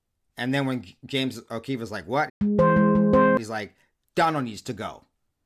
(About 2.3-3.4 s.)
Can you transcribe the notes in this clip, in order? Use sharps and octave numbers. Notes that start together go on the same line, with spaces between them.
G#3
E3 C5
G#3
G#3
C4 C5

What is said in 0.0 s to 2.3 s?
And then when James O'Keefe is like, what?